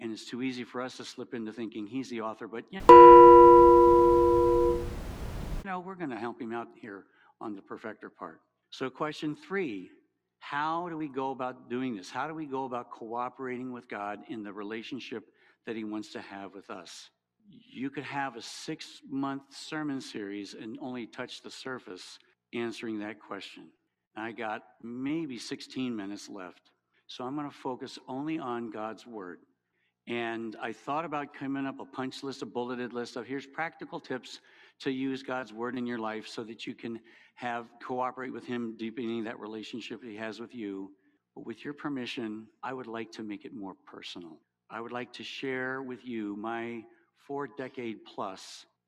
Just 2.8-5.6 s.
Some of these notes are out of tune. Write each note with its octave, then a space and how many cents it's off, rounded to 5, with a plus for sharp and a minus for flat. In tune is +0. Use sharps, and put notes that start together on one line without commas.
F4 -5 B4 -45 B5 +0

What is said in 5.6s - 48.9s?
know, we're going to help him out here on the perfecter part. So, question three how do we go about doing this? How do we go about cooperating with God in the relationship that He wants to have with us? You could have a six month sermon series and only touch the surface answering that question. I got maybe 16 minutes left. So I'm going to focus only on God's Word. And I thought about coming up a punch list, a bulleted list of here's practical tips to use God's word in your life so that you can have cooperate with Him, deepening that relationship He has with you. But with your permission, I would like to make it more personal. I would like to share with you my four decade plus